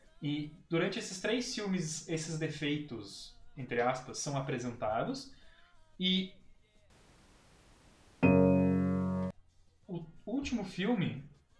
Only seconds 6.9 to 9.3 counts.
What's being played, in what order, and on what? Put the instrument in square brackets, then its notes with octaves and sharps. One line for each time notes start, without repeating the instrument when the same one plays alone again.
[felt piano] F#2 C#3 A#4 D#7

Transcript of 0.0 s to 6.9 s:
E durante esses três filmes, esses defeitos, entre aspas, são apresentados. E